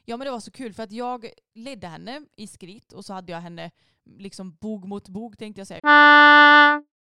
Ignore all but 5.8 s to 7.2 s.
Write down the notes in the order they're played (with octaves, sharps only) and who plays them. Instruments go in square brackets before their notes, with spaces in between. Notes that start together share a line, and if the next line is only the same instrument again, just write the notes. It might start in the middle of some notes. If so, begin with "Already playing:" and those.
[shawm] D4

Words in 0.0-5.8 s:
Ja men det var så kul för att jag ledde henne i skritt och så hade jag henne liksom bog mot bog tänkte jag säga.